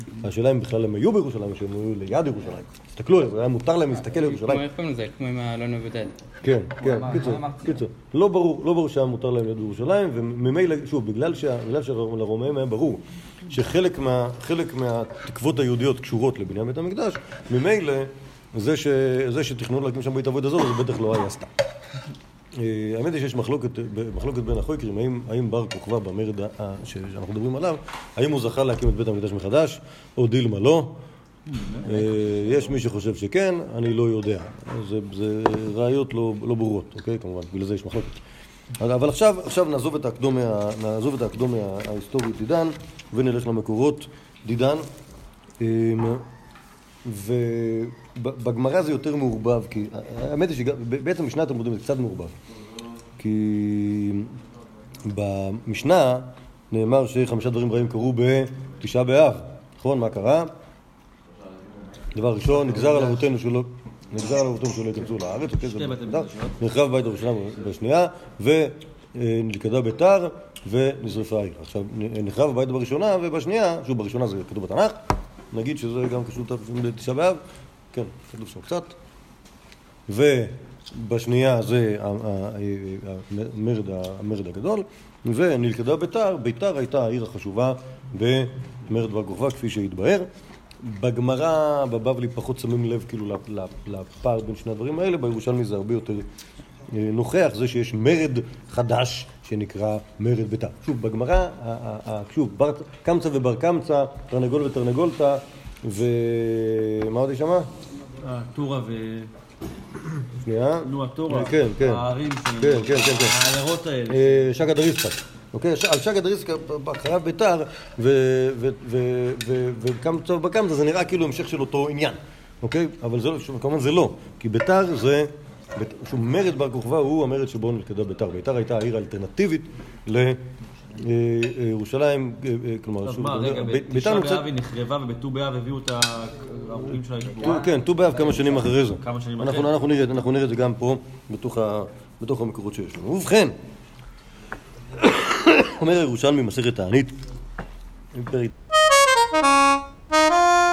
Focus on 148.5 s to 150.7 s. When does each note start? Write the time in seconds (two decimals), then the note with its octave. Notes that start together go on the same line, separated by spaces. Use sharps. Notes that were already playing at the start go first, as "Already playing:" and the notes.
148.72 D#5
148.90 C#5
149.06 C5
149.15 A#4
149.33 D#4
149.42 C#4
150.12 D#4
150.30 F4